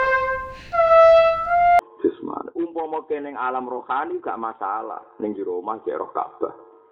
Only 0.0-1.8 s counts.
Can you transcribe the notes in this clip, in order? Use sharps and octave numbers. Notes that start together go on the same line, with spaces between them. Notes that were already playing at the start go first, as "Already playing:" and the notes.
Already playing: C5
E5
F5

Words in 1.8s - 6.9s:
Jasmani umpama kene ning alam rohani gak masalah. Ning jero omah cek roh Ka'bah